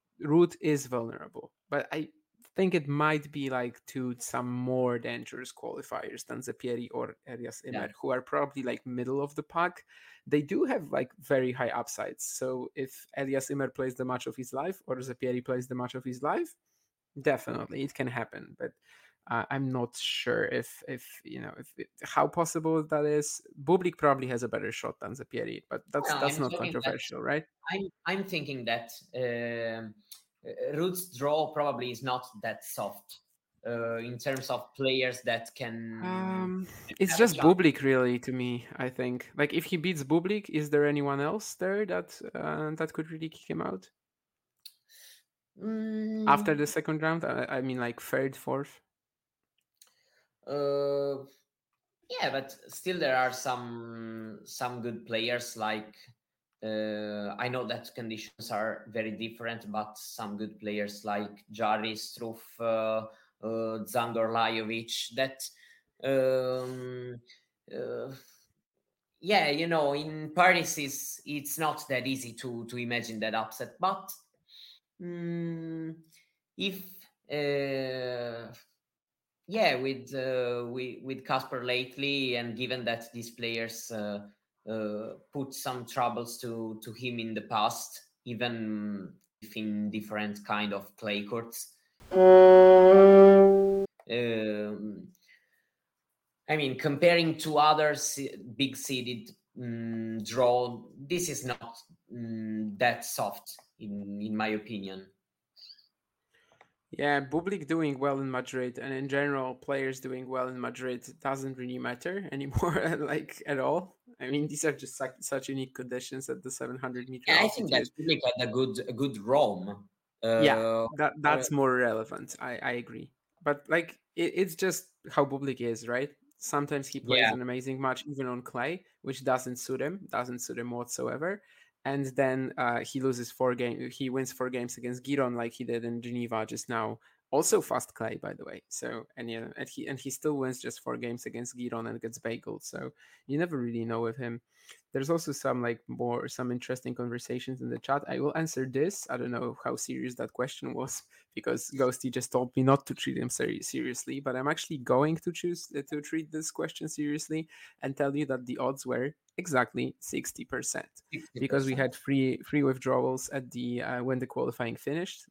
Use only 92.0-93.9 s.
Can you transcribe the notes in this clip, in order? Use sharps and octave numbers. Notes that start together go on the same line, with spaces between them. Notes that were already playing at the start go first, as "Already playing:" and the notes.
F#3
G3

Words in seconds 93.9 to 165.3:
Um, I mean, comparing to others, big seeded um, draw, this is not um, that soft, in in my opinion. Yeah, Bublik doing well in Madrid, and in general, players doing well in Madrid doesn't really matter anymore, like at all. I mean, these are just such, such unique conditions at the 700 meter. Yeah, I think that Bublik had a good a good Rome. Uh, yeah, that that's uh, more relevant. I I agree, but like it, it's just how Bublik is, right? Sometimes he plays yeah. an amazing match even on clay, which doesn't suit him, doesn't suit him whatsoever and then uh, he loses four games. He wins four games against Giron, like he did in Geneva just now. Also fast clay, by the way. So and yeah, and he and he still wins just four games against Giron and gets bageled. So you never really know with him. There's also some like more some interesting conversations in the chat. I will answer this. I don't know how serious that question was because Ghosty just told me not to treat him very seriously, but I'm actually going to choose uh, to treat this question seriously and tell you that the odds were exactly 60%, 60%. because we had free free withdrawals at the uh, when the qualifying finished.